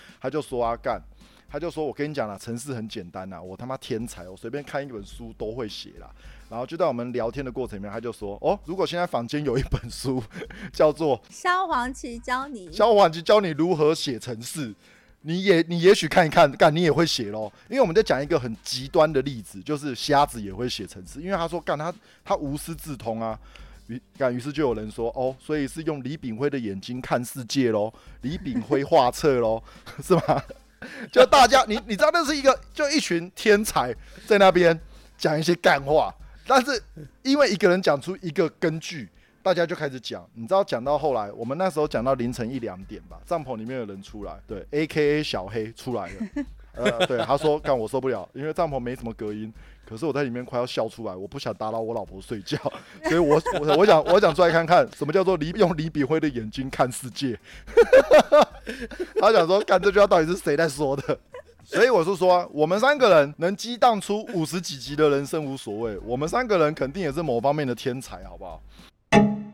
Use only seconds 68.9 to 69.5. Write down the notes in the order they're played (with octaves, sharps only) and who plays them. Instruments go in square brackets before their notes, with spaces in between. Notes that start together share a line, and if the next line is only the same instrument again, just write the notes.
[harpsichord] C#3 E3 G#3 A3 A4